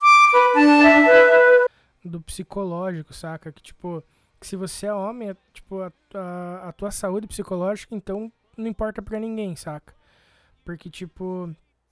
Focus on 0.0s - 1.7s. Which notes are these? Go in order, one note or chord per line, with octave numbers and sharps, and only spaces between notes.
D6
B4
D4 A5
E5
B4